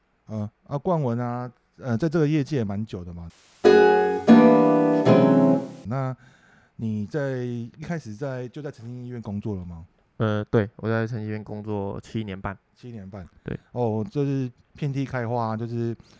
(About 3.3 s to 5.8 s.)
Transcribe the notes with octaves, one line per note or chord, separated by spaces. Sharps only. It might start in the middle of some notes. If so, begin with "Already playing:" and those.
F#2 C#4 F#4 G#4 F#5
E3 G3 A#3 B3 D4 E4
C3 E3 F#3 G#3 C4 C#4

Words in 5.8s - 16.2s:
那你在一开始在就在澄清医院工作了吗？呃，对，我在澄清医院工作七年半。七年半，对。哦，就是遍地开花，就是